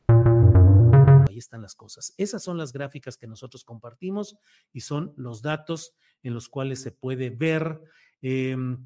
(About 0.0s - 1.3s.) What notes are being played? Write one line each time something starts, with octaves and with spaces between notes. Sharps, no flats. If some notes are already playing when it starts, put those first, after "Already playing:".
A#2
A#2
F#2
F#2
G2
A#2
C#3
C#3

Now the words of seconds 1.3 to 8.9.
ahí están las cosas. Esas son las gráficas que nosotros compartimos y son los datos en los cuales se puede ver. Eh,